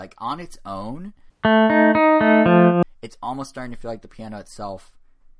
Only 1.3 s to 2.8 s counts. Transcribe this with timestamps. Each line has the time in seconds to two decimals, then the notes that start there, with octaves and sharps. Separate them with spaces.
1.45 A3
1.70 D#4
1.95 D#4
2.21 A3
2.46 F3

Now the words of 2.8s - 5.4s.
it's almost starting to feel like the piano itself